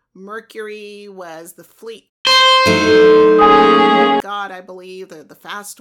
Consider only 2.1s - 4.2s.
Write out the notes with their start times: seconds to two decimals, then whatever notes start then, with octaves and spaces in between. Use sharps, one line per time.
2.27 C5
2.66 F#3 A3 D#4
3.39 A#3 C#4 G#4 G#5 D#6